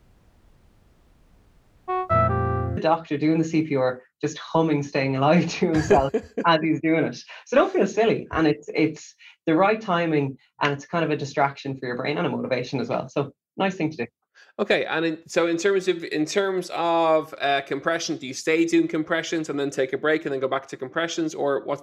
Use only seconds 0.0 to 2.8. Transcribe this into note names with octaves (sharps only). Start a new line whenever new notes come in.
F#4
F2 A#2 A3 E5
G4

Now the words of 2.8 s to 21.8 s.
doctor doing the CPR just humming staying alive to himself as he's doing it. So don't feel silly. And it's it's the right timing and it's kind of a distraction for your brain and a motivation as well. So nice thing to do. Okay, and in, so in terms of in terms of uh, compression, do you stay doing compressions and then take a break and then go back to compressions, or what's